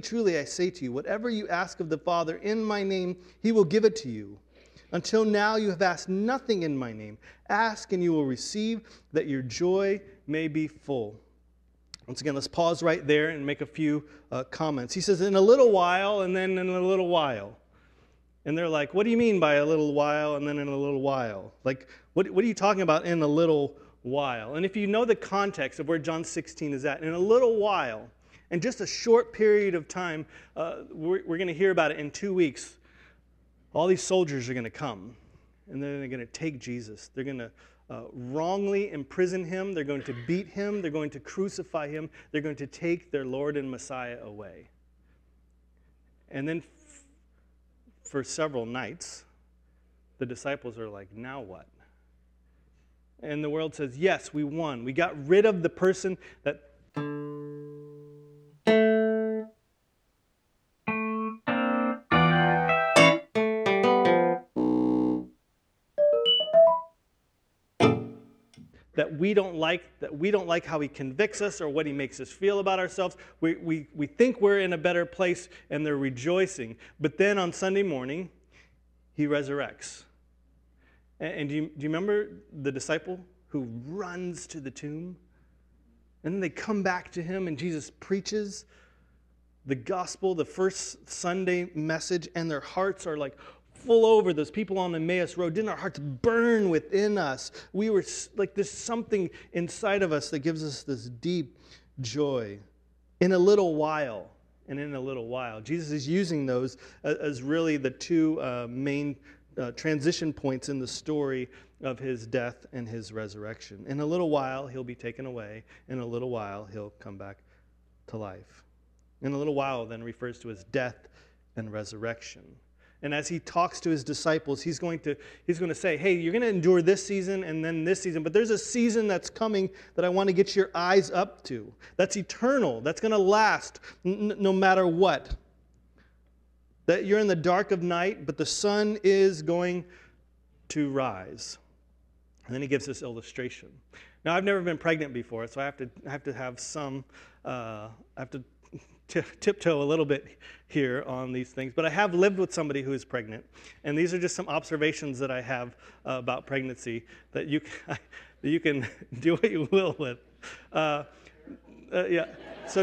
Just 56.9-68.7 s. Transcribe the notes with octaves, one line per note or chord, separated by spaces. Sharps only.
D3
A3
A3
A#3 C4 D4
E2 F4 D5 F#5 D6
G5
E5
E3 C#4 D5 F5
A3
G3
B3
F3
B1
D5
A#4
F#7
D#5
E5
B5
A#1 F#2 C#3 G#4 A4 D5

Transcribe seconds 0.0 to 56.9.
truly, I say to you, whatever you ask of the Father in my name, he will give it to you. Until now, you have asked nothing in my name. Ask and you will receive, that your joy may be full. Once again, let's pause right there and make a few uh, comments. He says, in a little while, and then in a little while. And they're like, what do you mean by a little while and then in a little while? Like, what, what are you talking about in a little while? And if you know the context of where John 16 is at, in a little while, in just a short period of time, uh, we're, we're going to hear about it in two weeks all these soldiers are going to come and then they're going to take Jesus. They're going to uh, wrongly imprison him. They're going to beat him. They're going to crucify him. They're going to take their Lord and Messiah away. And then for several nights, the disciples are like, now what? And the world says, yes, we won. We got rid of the person that